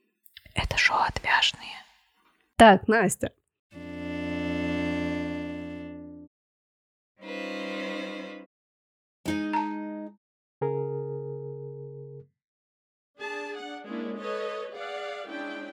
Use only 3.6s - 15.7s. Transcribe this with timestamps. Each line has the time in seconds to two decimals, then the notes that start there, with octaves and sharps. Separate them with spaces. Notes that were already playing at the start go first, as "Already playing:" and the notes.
3.76 F2 D4
7.21 G3 C#4 D#4 F4 B4 C5
9.26 G#3 D#4 D#5
9.53 A5 A#5
10.61 C#3 G#4 A#4
13.18 D4 G#4 A5
13.57 D4 F#5
13.86 G#3 A#3 C#4 D4 E4
14.17 A4 B4 C#5 D#5
14.73 G#4 D5 F5 F#5
15.27 G#3 C#4 D4 E4 G5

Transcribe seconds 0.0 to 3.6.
Это шоу отвяжные. Так, Настя,